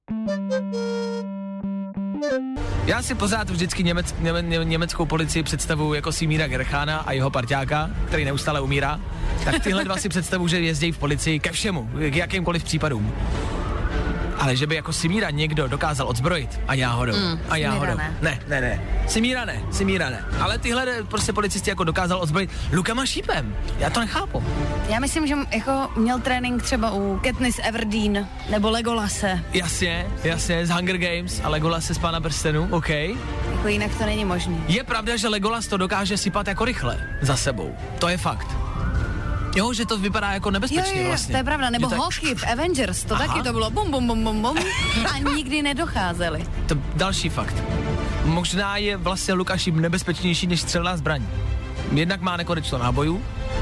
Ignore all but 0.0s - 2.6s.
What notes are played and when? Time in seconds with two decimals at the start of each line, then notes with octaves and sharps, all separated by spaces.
0.10 A3
0.26 G3 D5
0.50 C5
0.72 A#4
1.63 G3
1.97 G3
2.14 D4
2.22 D5
2.30 C4 C5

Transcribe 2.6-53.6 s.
Já si pořád vždycky němec, něme, ně, německou policii představuju jako Simíra Gerchána a jeho parťáka, který neustále umírá. tak tyhle dva si představu, že jezdí v policii ke všemu, k jakýmkoliv případům. Ale že by jako Simíra někdo dokázal odzbrojit, a náhodou, mm, a náhodou. Simíra ne. ne, ne, ne. Simíra ne, Simíra ne. Ale tyhle prostě policisti jako dokázal odzbrojit Lukama šípem. Já to nechápu. Já myslím, že jako měl trénink třeba u Katniss Everdeen nebo Legolase. Jasně, jasně, z Hunger Games a Legolas se z Pána prstenů, OK. Jako jinak to není možný. Je pravda, že Legolas to dokáže sypat jako rychle za sebou. To je fakt. Jo, že to vypadá jako Jo, nebezpečně jo, jo, vlastně. to je pravda. Nebo je- Hawkeye v Avengers, to Aha. taky to bylo bum, bum, bum, bum, bum a nikdy nedocházeli. To další fakt. Možná je vlastně Lukáši nebezpečnější než střelná zbraň. Jednak má nekonečno nábojů